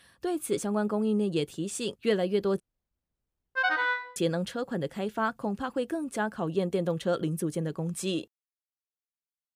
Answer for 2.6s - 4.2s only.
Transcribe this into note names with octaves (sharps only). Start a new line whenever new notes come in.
C5
F#5
D#4
B4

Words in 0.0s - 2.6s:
对此，相关供应链也提醒，越来越多。